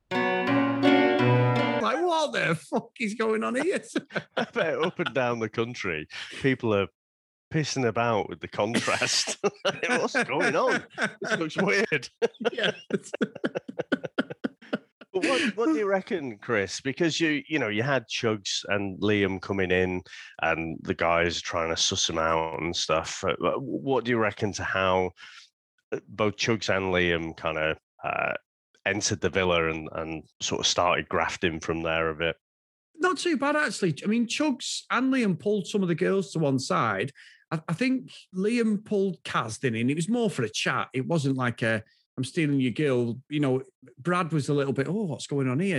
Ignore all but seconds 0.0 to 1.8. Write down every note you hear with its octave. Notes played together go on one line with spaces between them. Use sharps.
F#3 B3
A#2 C#4
A#3 C#4 D4 F#4
B2 B3
A#3 D4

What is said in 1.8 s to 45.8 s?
Like, what the fuck is going on here? I bet up and down the country, people are pissing about with the contrast. What's going on? This looks weird. yeah. What, what do you reckon, Chris? Because you you know you had Chuggs and Liam coming in, and the guys trying to suss them out and stuff. Uh, What do you reckon to how uh, both Chuggs and Liam kind of uh, entered the villa and and sort of started grafting from there a bit? Not too bad, actually. I mean, Chuggs and Liam pulled some of the girls to one side. I, think Liam pulled Kaz, he? It was more for a chat. It wasn't like a, I'm stealing your girl. You know, Brad was a little bit, oh, what's going on here?